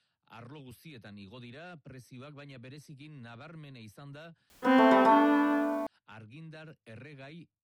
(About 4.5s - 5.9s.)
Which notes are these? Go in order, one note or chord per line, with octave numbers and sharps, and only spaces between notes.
B3 C4
A3
G3
A3
D4